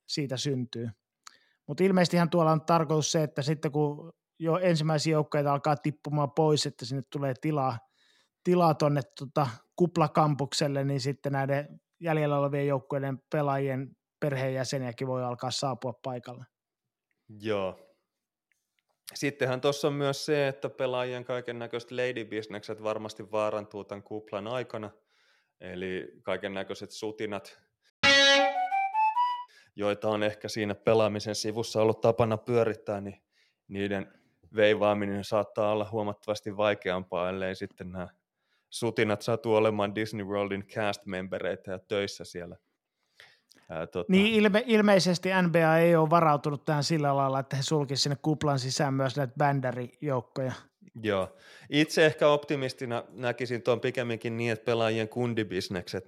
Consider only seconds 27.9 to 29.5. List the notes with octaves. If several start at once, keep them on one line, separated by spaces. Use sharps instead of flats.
C#4
G5
F#5
G5
A5
B5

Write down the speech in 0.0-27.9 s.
siitä syntyy. Mutta ilmeisestihän tuolla on tarkoitus se, että sitten kun jo ensimmäisiä joukkoja alkaa tippumaan pois, että sinne tulee tilaa, tilaa tuonne tota, kuplakampukselle, niin sitten näiden jäljellä olevien joukkojen pelaajien perheenjäseniäkin voi alkaa saapua paikalle. Joo. Sittenhän tuossa on myös se, että pelaajien kaiken näköiset lady varmasti vaarantuu tämän kuplan aikana– Eli kaiken näköiset sutinat,